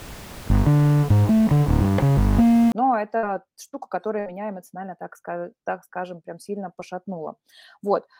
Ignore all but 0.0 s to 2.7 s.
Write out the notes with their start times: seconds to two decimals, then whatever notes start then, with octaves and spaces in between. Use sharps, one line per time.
0.50 G1
0.66 D3
1.10 G#2
1.29 A3
1.51 D3
1.68 D1
1.81 G2
2.02 C#3
2.17 G1
2.38 A#3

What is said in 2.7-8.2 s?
Но это штука, которая меня эмоционально, так, скажем, так скажем, прям сильно пошатнула. Вот.